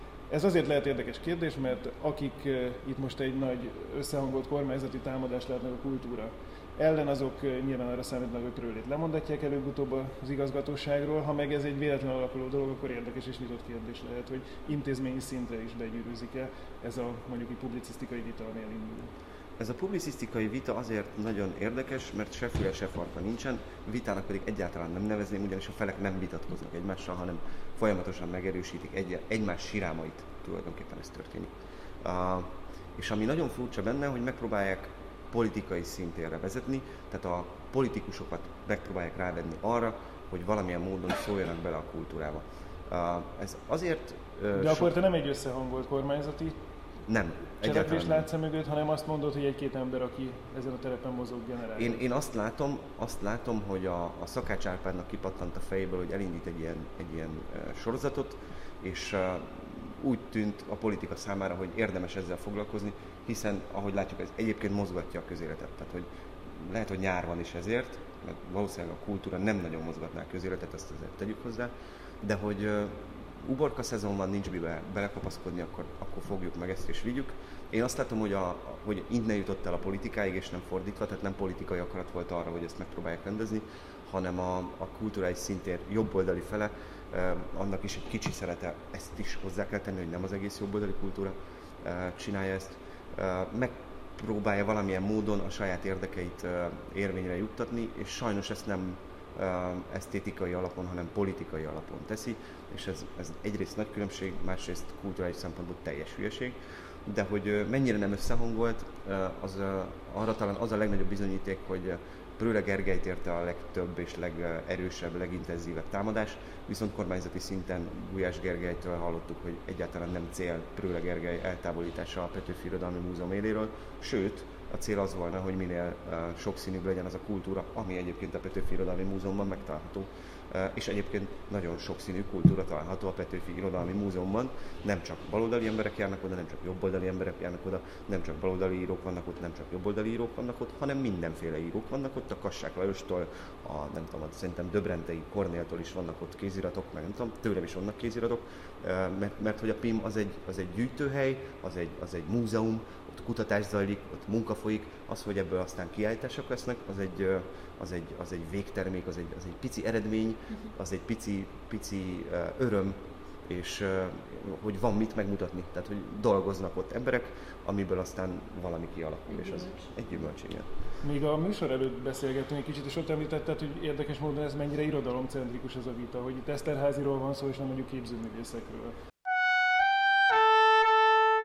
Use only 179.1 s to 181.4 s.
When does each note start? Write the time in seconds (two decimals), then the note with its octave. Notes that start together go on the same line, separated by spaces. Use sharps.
179.28 F#5
179.80 G5
180.31 A4
180.84 A4